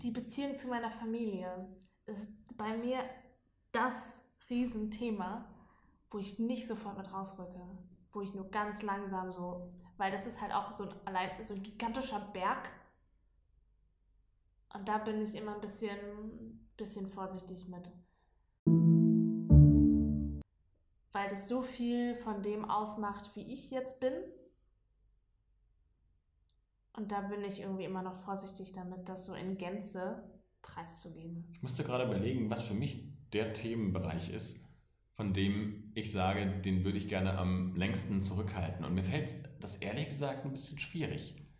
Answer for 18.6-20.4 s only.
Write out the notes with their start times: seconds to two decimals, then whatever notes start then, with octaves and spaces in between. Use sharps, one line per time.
18.67 E3 A3 E4
19.50 D2 D3 A3 D4